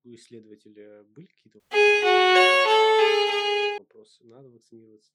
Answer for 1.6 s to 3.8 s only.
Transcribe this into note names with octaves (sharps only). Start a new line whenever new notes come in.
G#4
F#4
C#5
A4
G#4
G#4